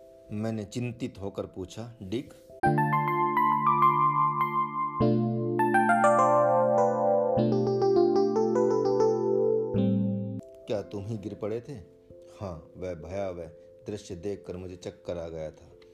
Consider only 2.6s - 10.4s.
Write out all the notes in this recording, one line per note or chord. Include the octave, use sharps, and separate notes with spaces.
D3 A3 D4 F4 G5
A5
C6
C6
B5
B5
D6
C6
C6
B2 A3 D4 F4
A5
G5
F5
D5
C5
B4
B2 A3 D4 F4
G4
G4
G4
F4
G4
A4
B4
A4
G4
A4
A2 G3 C4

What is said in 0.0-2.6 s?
मैंने चिंतित होकर पूछा, डिक,